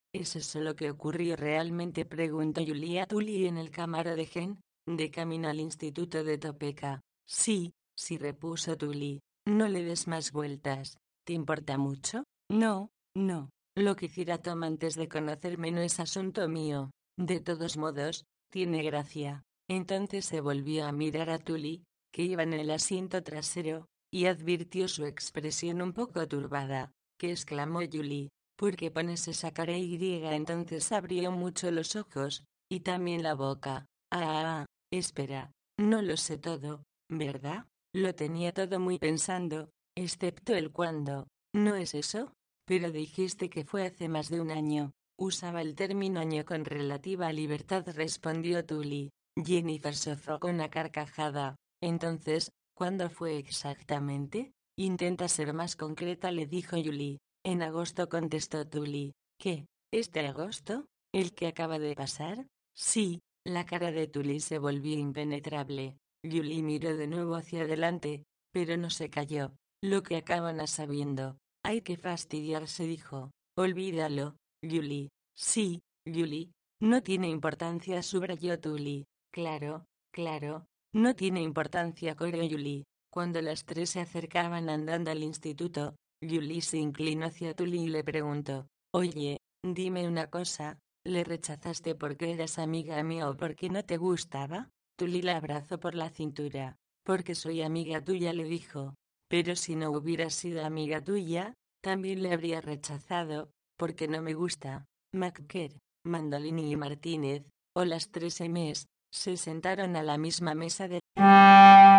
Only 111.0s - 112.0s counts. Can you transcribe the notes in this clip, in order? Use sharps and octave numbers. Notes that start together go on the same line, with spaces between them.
G3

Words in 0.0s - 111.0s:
¿Es eso lo que ocurrió realmente? preguntó Julia Tully en el cámara de Gen, de camino al instituto de Topeka. Sí, sí repuso Tully. No le des más vueltas. ¿Te importa mucho? No, no. Lo que hiciera Tom antes de conocerme no es asunto mío. De todos modos, tiene gracia. Entonces se volvió a mirar a Tully, que iba en el asiento trasero, y advirtió su expresión un poco turbada. ¿Qué exclamó Julie? ¿Por qué pones esa cara y? Entonces abrió mucho los ojos, y también la boca. Ah, espera, no lo sé todo, ¿verdad? Lo tenía todo muy pensando, excepto el cuándo. ¿No es eso? Pero dijiste que fue hace más de un año. Usaba el término año con relativa libertad, respondió Tully. Jennifer sofocó una carcajada. Entonces, ¿cuándo fue exactamente? Intenta ser más concreta, le dijo Julie. En agosto contestó Tully. ¿Qué? ¿Este agosto? ¿El que acaba de pasar? Sí, la cara de Tully se volvió impenetrable. Julie miró de nuevo hacia adelante, pero no se cayó. Lo que acaban sabiendo. Hay que fastidiarse, dijo. Olvídalo, Julie. Sí, Julie. No tiene importancia, subrayó Tully. Claro, claro. No tiene importancia, corrió Julie. Cuando las tres se acercaban andando al instituto, Julie se inclinó hacia Tully y le preguntó: Oye, dime una cosa, ¿le rechazaste porque eras amiga mía o porque no te gustaba? Tully la abrazó por la cintura. Porque soy amiga tuya, le dijo. Pero si no hubiera sido amiga tuya, también le habría rechazado, porque no me gusta. McKer, Mandolini y Martínez, o las tres M's, se sentaron a la misma mesa de